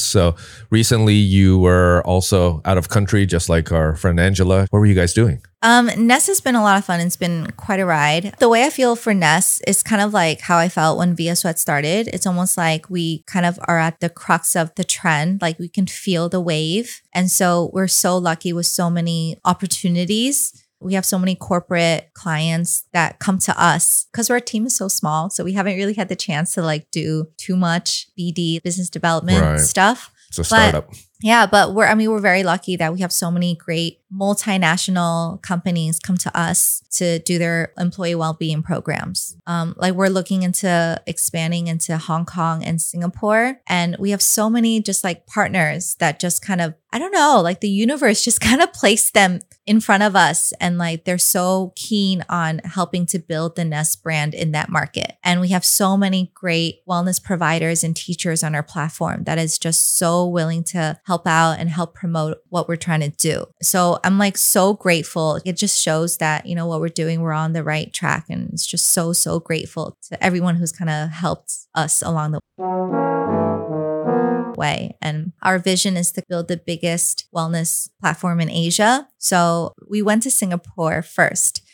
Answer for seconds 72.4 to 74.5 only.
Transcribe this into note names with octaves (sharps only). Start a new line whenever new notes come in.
F#3
E3 A#3 C#4
G2 E3 A3
D#3
F3 A#3 B3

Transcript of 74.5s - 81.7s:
way. And our vision is to build the biggest wellness platform in Asia. So we went to Singapore first.